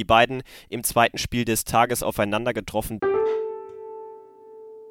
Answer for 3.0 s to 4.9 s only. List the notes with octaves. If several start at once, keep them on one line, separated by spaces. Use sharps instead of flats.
G4
A4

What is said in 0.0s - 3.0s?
beiden im zweiten Spiel des Tages aufeinander getroffen.